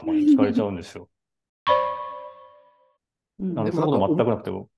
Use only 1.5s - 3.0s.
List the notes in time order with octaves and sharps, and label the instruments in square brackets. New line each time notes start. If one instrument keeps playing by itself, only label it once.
[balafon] C5 D5 B5 C#6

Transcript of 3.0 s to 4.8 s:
うんあの、でもそんなこと全くなくても。